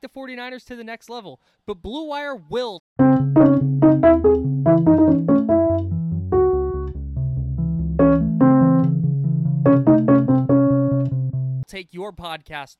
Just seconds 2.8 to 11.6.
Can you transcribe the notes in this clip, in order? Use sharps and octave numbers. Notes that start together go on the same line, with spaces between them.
C#3 C4
C#3
D#4
C4 C#4
C#3
C4 D#4
D#2 E4
C4 G#4
C#3
E3 E4
F#2 D#4
D#4
E3 C#4
A3 C#4
F#2 E4
F#2
E3
F#2
C#2 F#4
C#2
C#2
C#2
C3
C#2
E3
C#2
E3 C#4
A3
C#3 C4
E3
C#3
C#3
E3
C#3
C3 C#4
A3 D#4
C3 C#4
C3 C4
C3 C#4
C3
C3
C3
C3